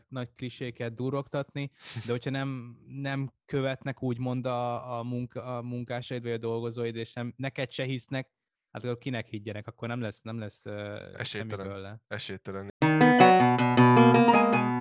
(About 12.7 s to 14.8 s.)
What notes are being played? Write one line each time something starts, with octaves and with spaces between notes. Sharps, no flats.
D#3
B3
F#3 F#5
B2
B2
B2
A#3
A#3
A#5
G#3 G#5
B2 G#5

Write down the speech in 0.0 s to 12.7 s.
nagy kliséket durogtatni, de hogyha nem, nem követnek úgymond a, a, munka, a munkásaid vagy a dolgozóid, és nem, neked se hisznek, hát akkor kinek higgyenek, akkor nem lesz, nem lesz esélytelen, esélytelen,